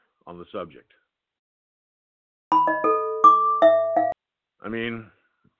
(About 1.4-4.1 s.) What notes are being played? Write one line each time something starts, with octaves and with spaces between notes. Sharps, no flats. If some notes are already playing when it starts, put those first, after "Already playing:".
B5
D#5
A4
D6
E5
F5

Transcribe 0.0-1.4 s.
on the subject.